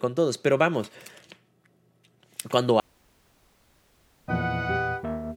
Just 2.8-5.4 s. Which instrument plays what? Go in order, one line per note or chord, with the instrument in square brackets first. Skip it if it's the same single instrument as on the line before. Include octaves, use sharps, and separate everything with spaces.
[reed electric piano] E2 A#2 [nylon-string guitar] F3 E4 [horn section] B4 D#5 F#5
[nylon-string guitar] G4
[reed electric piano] D#2 A#3 E5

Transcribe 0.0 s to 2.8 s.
con todos. Pero vamos. Cuando